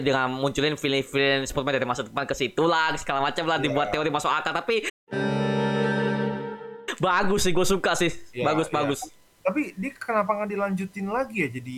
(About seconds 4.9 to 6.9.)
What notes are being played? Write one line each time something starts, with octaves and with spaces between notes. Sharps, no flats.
C#2 G3 A4 A#4